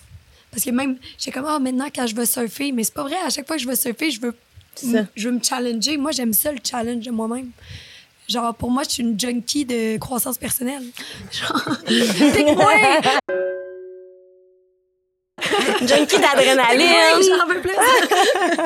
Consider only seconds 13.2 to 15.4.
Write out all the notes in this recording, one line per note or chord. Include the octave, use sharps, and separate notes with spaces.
F#4 C#5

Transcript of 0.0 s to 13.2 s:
Parce que même, j'ai comme, ah, maintenant, quand je veux surfer, mais c'est pas vrai, à chaque fois que je veux surfer, je veux, je veux me challenger. Moi, j'aime ça, le challenge de moi-même. Genre, pour moi, je suis une junkie de croissance personnelle. Genre, pique-moi!